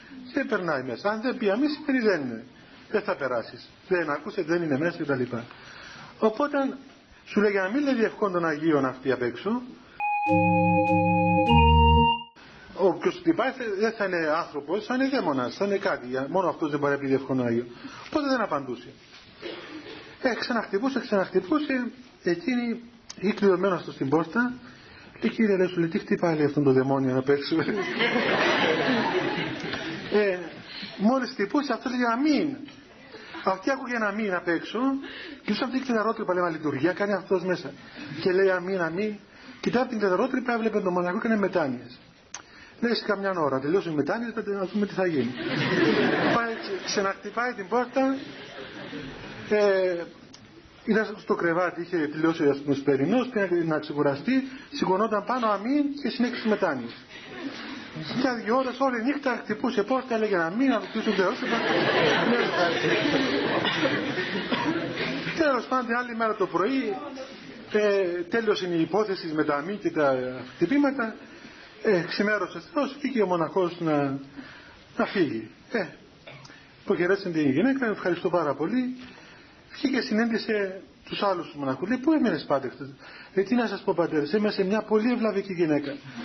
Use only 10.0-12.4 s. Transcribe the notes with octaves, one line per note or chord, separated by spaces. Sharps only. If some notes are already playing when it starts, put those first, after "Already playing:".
Already playing: G#5
G#2 F3
G#2 F3
D#2 D#3 A#5